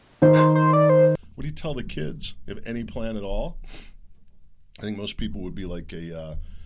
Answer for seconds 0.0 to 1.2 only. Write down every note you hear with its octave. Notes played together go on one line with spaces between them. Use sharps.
D#3 D#4 C5
C5
C5
D5
C5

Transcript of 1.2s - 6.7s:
What do you tell the kids? Have any plan at all? I think most people would be like a uh,